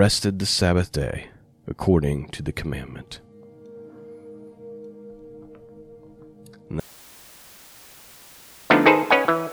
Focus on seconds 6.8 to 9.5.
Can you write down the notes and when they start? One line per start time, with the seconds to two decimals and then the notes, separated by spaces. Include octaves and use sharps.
8.70 D3 F3 A3 B3 D4 D#4
8.86 D#3 D#4 G#4 A4 B4 C5
9.10 C#4 B4 C#5 D#5 F#5 G#5
9.28 E3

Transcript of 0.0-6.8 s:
rested the Sabbath day, according to the commandment. And